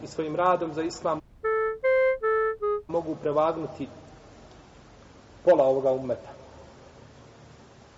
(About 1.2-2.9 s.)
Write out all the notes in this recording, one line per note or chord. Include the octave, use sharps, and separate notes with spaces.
A4
C5
A4
G#4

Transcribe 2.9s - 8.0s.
mogu prevagnuti pola ovoga ummeta.